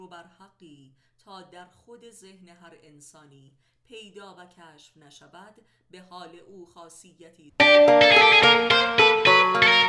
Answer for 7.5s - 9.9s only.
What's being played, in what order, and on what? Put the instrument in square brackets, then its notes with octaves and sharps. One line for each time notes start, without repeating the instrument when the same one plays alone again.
[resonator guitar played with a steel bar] D4 [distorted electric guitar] G4
[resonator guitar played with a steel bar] A#3
[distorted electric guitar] A4
[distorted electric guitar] G#4 [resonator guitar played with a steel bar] A4
[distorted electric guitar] G4
G#4
[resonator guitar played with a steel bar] A#3 [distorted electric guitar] A#4
[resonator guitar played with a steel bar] A#3 [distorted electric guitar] C5
[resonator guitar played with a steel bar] A4 [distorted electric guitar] B4
[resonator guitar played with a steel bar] F#3 [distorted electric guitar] B4
[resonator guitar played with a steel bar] A#3
[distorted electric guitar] A4
A#4